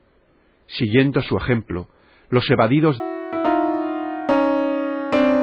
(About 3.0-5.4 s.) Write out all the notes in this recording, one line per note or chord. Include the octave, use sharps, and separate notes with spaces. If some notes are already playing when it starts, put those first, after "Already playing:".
Already playing: E4 F#4
E4
D#4 F4
C#4 D#4
C4 D4